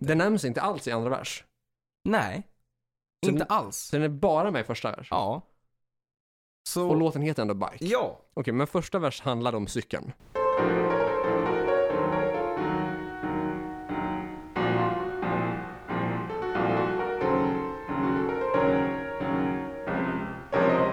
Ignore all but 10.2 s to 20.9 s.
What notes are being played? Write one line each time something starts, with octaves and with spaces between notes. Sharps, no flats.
A4 C5
C5
A#1 A2 F3 F#4 A#4
A4 C5
A#4 C#5
A#4
A4 C5
A#1 A2 F3 A4 C5
F#4 A#4
A#4 C#5
D#2 D#3 F#3 A4 C5
A#4 C#5
F4 A4
D#2 D#3 F#3 F#4
D#2 D#3 F#3
D#2 D#3 F#3
C2 A#2 F3 F#4
F4
F#4
C2 A#2 F3
C2 A#2 F3
A4
F#4
C2 A#2 F3 F4
A4
F#4
F#4 A#4
D#2 C#3 F#3 A4 C5
D#2 C#3 F#3
F#4
A4
A#4
C5
D#2 C#3 F#3 A#4 C#5
D#2 C#3 F#3
C#2 C3 F3
C#2 C3 F3 A#4 C#5
C5 D#5